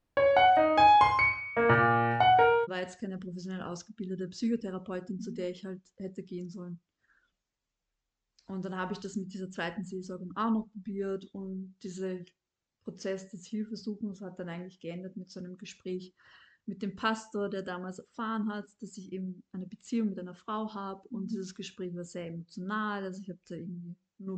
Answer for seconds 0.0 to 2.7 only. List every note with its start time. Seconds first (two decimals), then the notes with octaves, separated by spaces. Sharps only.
0.17 C#5
0.37 F#5
0.57 D#4
0.77 G#5
1.01 C6
1.19 C#7
1.57 A#3
1.69 A#2
2.20 F#5
2.39 A#4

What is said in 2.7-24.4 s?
war jetzt keine professionell ausgebildete Psychotherapeutin, zu der ich halt hätte gehen sollen. Und dann habe ich das mit dieser zweiten Seelsorge auch noch probiert und dieser Prozess des Hilfesuchens hat dann eigentlich geendet mit so einem Gespräch mit dem Pastor, der damals erfahren hat, dass ich eben eine Beziehung mit einer Frau habe und dieses Gespräch war sehr emotional, also ich habe da irgendwie nur